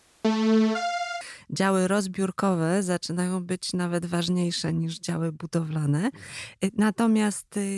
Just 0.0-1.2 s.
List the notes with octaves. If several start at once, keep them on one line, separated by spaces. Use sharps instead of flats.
A3
F5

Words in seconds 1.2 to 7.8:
działy rozbiórkowe zaczynają być nawet ważniejsze niż działy budowlane. Natomiast